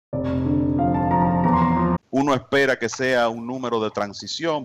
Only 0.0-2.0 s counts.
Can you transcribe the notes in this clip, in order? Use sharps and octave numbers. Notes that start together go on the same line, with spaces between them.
F1 D5
D3
F3 F5
A5
F3 A#5
A#5
A5
E2 A#5
C6
A#5
F3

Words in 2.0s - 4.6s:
Uno espera que sea un número de transición